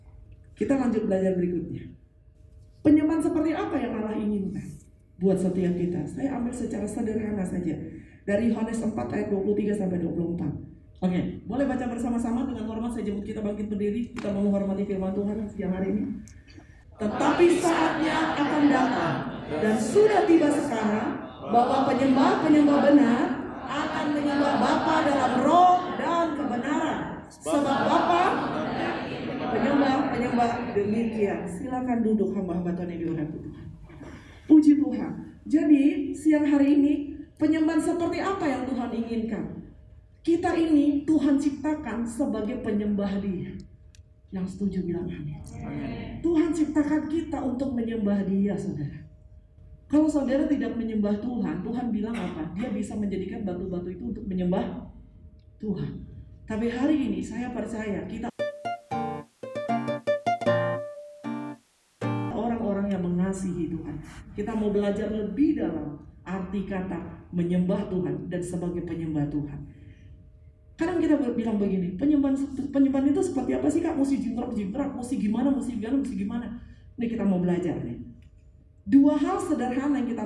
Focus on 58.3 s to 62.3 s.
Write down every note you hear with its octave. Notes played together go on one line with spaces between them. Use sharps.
D5
F5
F2 D3 A#3 D4 G5
C5
D5
C3 A#3 D4 F5
D5
D5
F5
F5
A#2 F3 C4 D5
C3 A#3 D4
A#2 G3 D4 C5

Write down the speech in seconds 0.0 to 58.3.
Kita lanjut belajar berikutnya. Penyembahan seperti apa yang Allah inginkan buat setiap kita? Saya ambil secara sederhana saja. Dari Yohanes 4 ayat 23 sampai 24. Oke, boleh baca bersama-sama dengan hormat saya jemput kita bangkit berdiri. Kita mau menghormati firman Tuhan siang hari ini. Tetapi saatnya akan datang dan sudah tiba sekarang bahwa penyembah-penyembah benar akan menyembah Bapa dalam roh dan kebenaran. Sebab Bapa penyembah-penyembah demikian. Silakan duduk hamba-hamba Tuhan yang diurapi. Puji Tuhan. Jadi siang hari ini penyembahan seperti apa yang Tuhan inginkan? Kita ini Tuhan ciptakan sebagai penyembah Dia. Yang setuju bilang amin. Tuhan ciptakan kita untuk menyembah Dia, saudara. Kalau saudara tidak menyembah Tuhan, Tuhan bilang apa? Dia bisa menjadikan batu-batu itu untuk menyembah Tuhan. Tapi hari ini saya percaya kita